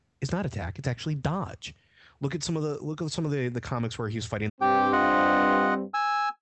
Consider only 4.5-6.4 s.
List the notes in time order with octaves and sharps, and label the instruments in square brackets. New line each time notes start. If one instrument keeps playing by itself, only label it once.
[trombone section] G2 C4 [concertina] G4 G5
[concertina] F4 D#5 F#5
G#5 E6